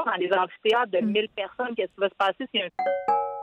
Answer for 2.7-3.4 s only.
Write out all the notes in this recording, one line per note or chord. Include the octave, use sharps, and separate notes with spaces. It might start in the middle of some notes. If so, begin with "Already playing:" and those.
F#5
C#5
A#4 G#5